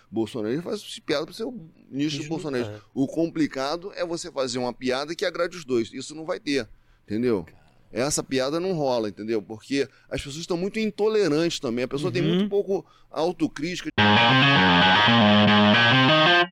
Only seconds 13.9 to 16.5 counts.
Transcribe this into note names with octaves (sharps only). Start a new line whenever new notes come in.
G#2
A#2
C3
C#3
F#2
F2
F#2
G#2
A#2
G#2
G#2
A#2
C3
D#3
F3